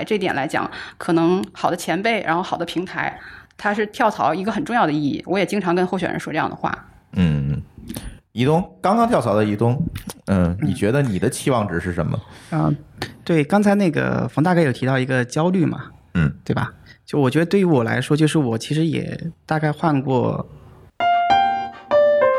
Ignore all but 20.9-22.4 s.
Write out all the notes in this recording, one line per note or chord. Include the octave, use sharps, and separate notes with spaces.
F5
G5
D5
C5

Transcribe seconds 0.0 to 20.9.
这点来讲，可能好的前辈，然后好的平台，它是跳槽一个很重要的意义。我也经常跟候选人说这样的话。嗯，移东刚刚跳槽的移东，嗯，你觉得你的期望值是什么？啊、对，刚才那个冯大哥有提到一个焦虑嘛，嗯，对吧？就我觉得对于我来说，就是我其实也大概换过